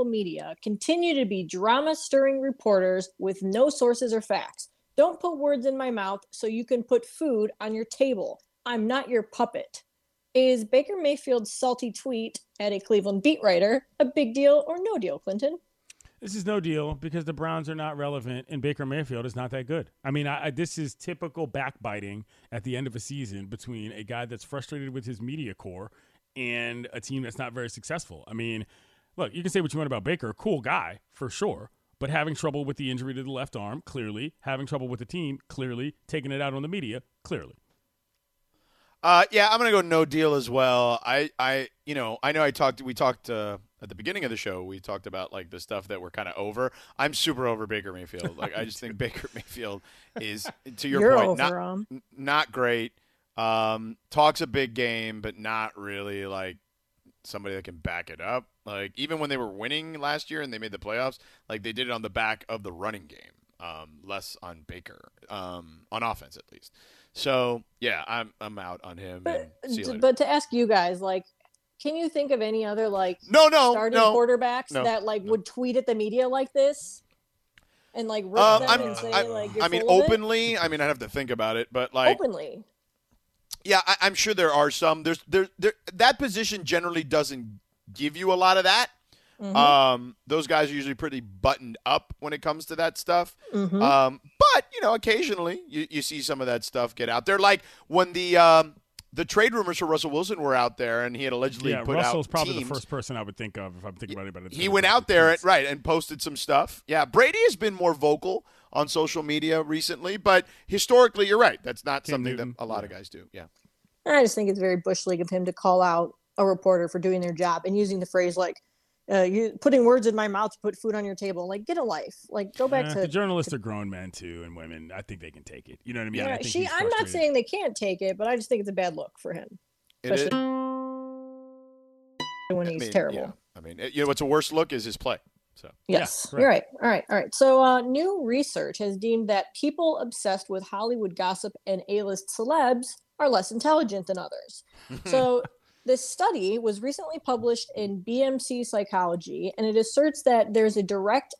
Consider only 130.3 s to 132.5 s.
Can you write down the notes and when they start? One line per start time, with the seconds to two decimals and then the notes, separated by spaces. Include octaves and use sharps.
130.31 C4
132.20 B5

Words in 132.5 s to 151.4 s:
is- when I he's mean, terrible. yeah. I mean, it- you know what's a worse look is his play. So Yes, correct. you're right. All right, all right. So, uh, new research has deemed that people obsessed with Hollywood gossip and A-list celebs are less intelligent than others. so, this study was recently published in BMC Psychology, and it asserts that there's a direct